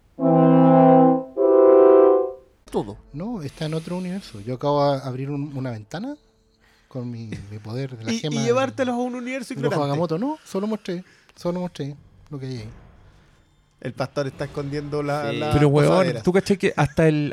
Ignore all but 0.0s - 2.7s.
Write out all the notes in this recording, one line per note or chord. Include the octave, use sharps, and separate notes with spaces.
E3 C4
E4 F#4 G4 B4 C5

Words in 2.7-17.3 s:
todo. No, está en otro universo. Yo acabo de abrir un- una ventana con mi, mi poder de la Y, y gema. llevártelos a un universo de ignorante. Agamotto. No, solo mostré. Solo mostré lo que hay ahí. El pastor está escondiendo la. Sí. la Pero weón, posadera. tú caché que hasta el...